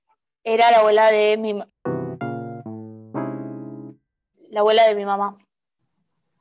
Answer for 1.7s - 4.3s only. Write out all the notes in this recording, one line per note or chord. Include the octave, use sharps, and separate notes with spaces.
G2 C3 D#3 E3 B3 F#4
A#2 C#3 F5
A2
C3 G#3 C#4 D#4 E4 G#4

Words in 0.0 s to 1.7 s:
era la abuela de mi,